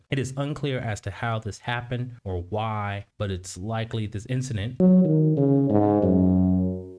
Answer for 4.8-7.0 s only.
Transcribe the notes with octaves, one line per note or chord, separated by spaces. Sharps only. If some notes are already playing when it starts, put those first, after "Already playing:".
Already playing: F#3
D#3
C#3
G#2
F#2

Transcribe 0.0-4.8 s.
It is unclear as to how this happened or why, but it's likely this incident,